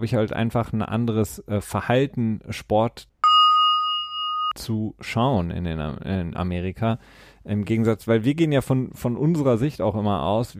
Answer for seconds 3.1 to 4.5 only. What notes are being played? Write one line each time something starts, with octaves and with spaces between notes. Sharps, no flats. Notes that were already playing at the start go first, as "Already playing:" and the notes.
D#6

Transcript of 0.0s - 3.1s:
ich, halt einfach ein anderes äh, Verhalten, Sport